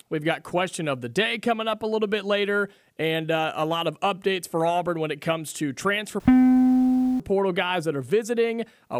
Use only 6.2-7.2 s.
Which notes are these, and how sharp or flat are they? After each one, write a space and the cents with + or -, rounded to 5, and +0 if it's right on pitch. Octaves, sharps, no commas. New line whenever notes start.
C4 -45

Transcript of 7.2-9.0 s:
portal guys that are visiting. Uh,